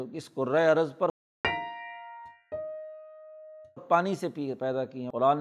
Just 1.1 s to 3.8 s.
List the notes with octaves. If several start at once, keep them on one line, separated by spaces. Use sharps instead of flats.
F5 A#5 A#6 B6 D7 F7
D#5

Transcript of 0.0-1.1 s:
اس کرۂ ارض پر